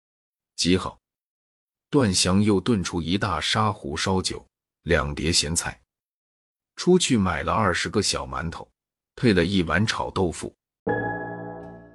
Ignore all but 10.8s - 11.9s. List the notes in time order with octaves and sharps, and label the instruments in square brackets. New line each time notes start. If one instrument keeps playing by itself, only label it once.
[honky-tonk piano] A#1 B4 G#5 G#6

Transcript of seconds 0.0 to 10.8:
：“极好。”段祥又炖出一大砂壶烧酒，两碟咸菜，出去买了二十个小馒头，配了一碗炒豆腐，